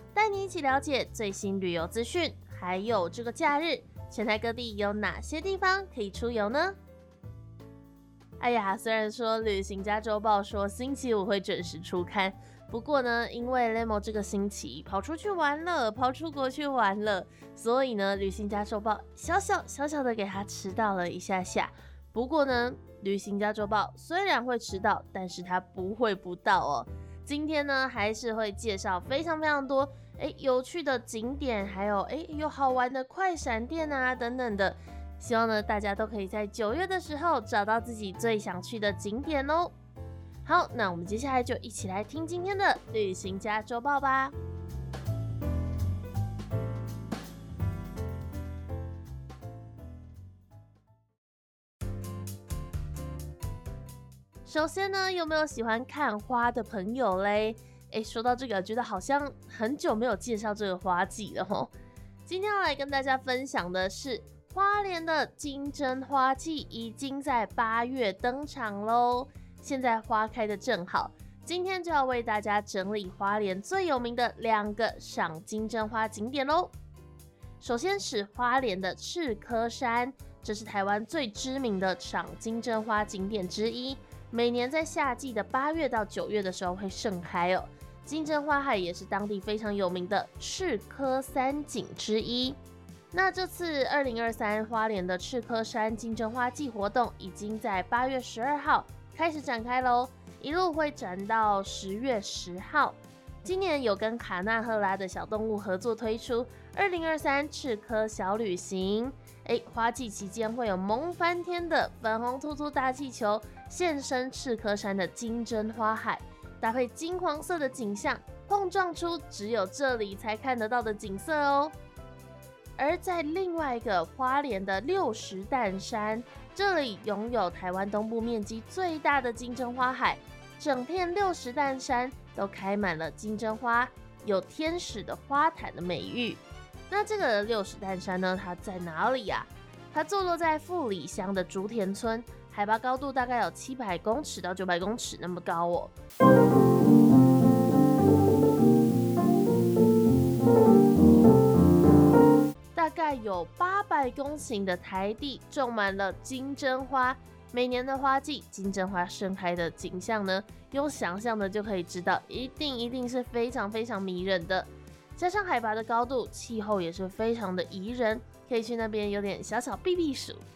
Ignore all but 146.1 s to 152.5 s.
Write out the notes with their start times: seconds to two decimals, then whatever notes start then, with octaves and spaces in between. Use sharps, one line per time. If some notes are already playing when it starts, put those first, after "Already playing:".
146.20 C3 D#3 G3 C5
146.36 A#4
146.50 C3 F3 A3 C4 G4
146.80 D3 G3 A#3
147.10 C3 F3 C4
147.39 A#2 F3 A3 C4
147.69 D3 G3 C4
147.98 G2 D3 A3 C4 G4
148.08 A4
148.18 G4
148.28 D3 A3 C4 A4
148.43 A4
148.58 C3 D#3 A#3 G4
148.87 A#2 F3 C4
149.16 D3 G3 A#3 F4
149.32 G4
149.46 A#2 F3 A3 A#4
149.76 A2 F3 A#3 A4
150.05 F2 C3 F3 A3 C4
150.36 A#2 A3 C4
150.47 A#4
150.56 A4
150.65 D3 G3 A#3 G4
150.95 F2 D#3 G3 A#3
151.24 C3 G3 C4 A4
151.54 F2 D3 F3
151.84 F2 D3 G3 C4
152.13 D3 A3 C4 A#4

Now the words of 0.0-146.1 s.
带你一起了解最新旅游资讯，还有这个假日，全台各地有哪些地方可以出游呢？哎呀，虽然说《旅行家周报》说星期五会准时出刊，不过呢，因为 Lemo 这个星期跑出去玩了，跑出国去玩了，所以呢，《旅行家周报》小小小小的给他迟到了一下下。不过呢，《旅行家周报》虽然会迟到，但是他不会不到哦。今天呢，还是会介绍非常非常多哎有趣的景点，还有哎有好玩的快闪店啊等等的。希望呢，大家都可以在九月的时候找到自己最想去的景点哦。好，那我们接下来就一起来听今天的旅行家周报吧。首先呢，有没有喜欢看花的朋友嘞？哎，说到这个，觉得好像很久没有介绍这个花季了吼。今天要来跟大家分享的是。花莲的金针花季已经在八月登场喽，现在花开的正好。今天就要为大家整理花莲最有名的两个赏金针花景点喽。首先是花莲的赤科山，这是台湾最知名的赏金针花景点之一，每年在夏季的八月到九月的时候会盛开哦。金针花海也是当地非常有名的赤科三景之一。那这次二零二三花莲的赤科山金针花季活动已经在八月十二号开始展开喽，一路会展到十月十号。今年有跟卡纳赫拉的小动物合作推出二零二三赤科小旅行。哎，花季期间会有萌翻天的粉红突突大气球现身赤科山的金针花海，搭配金黄色的景象，碰撞出只有这里才看得到的景色哦。而在另外一个花莲的六十担山，这里拥有台湾东部面积最大的金针花海，整片六十担山都开满了金针花，有天使的花坛的美誉。那这个六十担山呢？它在哪里呀？它坐落在富里乡的竹田村，海拔高度大概有七百公尺到九百公尺那么高哦，